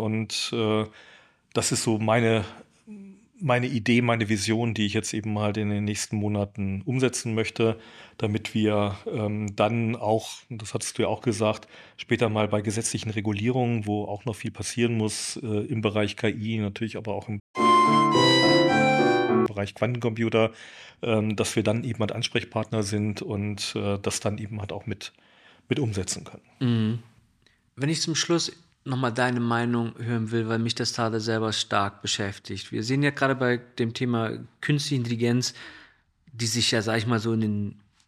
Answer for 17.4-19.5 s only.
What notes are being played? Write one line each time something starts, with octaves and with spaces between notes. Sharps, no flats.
B2 A3 D4 F4 C6
D3 A3 E4
C3 E3 B3 E4 B5
D3 F3 C4 E4
D3 A3 C4 G5
B2 B3 D4 F4
B2 A3 E4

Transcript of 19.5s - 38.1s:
Bereich Quantencomputer, ähm, dass wir dann eben halt Ansprechpartner sind und äh, das dann eben halt auch mit, mit umsetzen können. Mhm. Wenn ich zum Schluss nochmal deine Meinung hören will, weil mich das gerade selber stark beschäftigt. Wir sehen ja gerade bei dem Thema Künstliche Intelligenz, die sich ja, sag ich mal, so in den